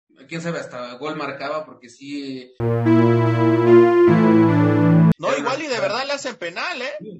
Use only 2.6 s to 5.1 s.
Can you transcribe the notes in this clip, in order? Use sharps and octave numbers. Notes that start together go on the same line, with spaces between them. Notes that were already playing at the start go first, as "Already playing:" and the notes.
Already playing: A#2
E4
E4
F4
A2 E3 E4
D4